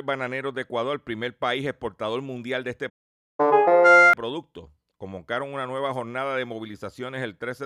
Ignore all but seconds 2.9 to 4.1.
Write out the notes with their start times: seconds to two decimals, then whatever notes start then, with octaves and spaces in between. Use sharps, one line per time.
3.39 D3
3.52 G#4
3.67 F3
3.84 F5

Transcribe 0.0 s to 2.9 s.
bananeros de Ecuador, primer país exportador mundial de este